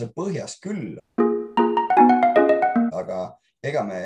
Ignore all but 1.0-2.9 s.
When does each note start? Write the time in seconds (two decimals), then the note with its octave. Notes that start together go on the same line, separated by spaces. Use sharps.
1.18 A#3 F4 G#4
1.57 A#3 F4 G#4 A#5
1.77 A#5
1.90 F#5
1.97 B3 D#4 F#4 G#5
2.09 F#5
2.23 F5
2.36 C#4 F4 G#4 D#5
2.49 D#5
2.62 F#5
2.76 A#3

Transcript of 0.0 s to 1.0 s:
seal põhjas küll,